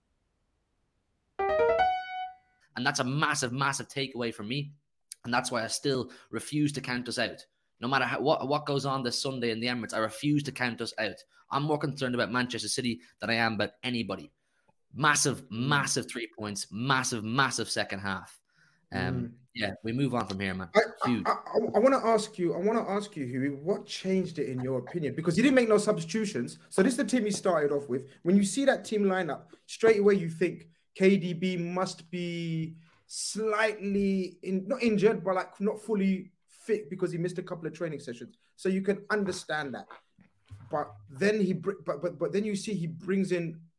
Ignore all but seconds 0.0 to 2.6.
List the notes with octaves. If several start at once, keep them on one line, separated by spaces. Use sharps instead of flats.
G4
D#5
A#4
E5
F#5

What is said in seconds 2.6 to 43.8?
And that's a massive, massive takeaway for me. And that's why I still refuse to count us out. No matter how, what, what goes on this Sunday in the Emirates, I refuse to count us out. I'm more concerned about Manchester City than I am about anybody. Massive, massive three points, massive, massive second half. Um, mm. Yeah, we move on from here, man. I, I, I, I want to ask you, I want to ask you, Huey, what changed it in your opinion? Because you didn't make no substitutions. So this is the team you started off with. When you see that team lineup, straight away you think KDB must be slightly in, not injured, but like not fully fit because he missed a couple of training sessions. So you can understand that. But then he, but but but then you see he brings in